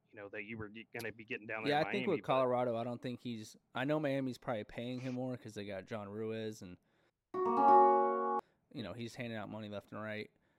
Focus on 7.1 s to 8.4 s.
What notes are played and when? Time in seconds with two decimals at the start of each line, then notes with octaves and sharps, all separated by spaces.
7.34 F#4
7.45 A#3
7.57 C#4
7.68 F#4